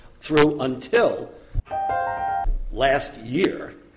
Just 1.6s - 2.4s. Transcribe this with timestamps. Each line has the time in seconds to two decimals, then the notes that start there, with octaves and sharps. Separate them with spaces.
1.71 D#5 G5
1.89 C5 F5
2.07 A#5
2.17 G5
2.28 F5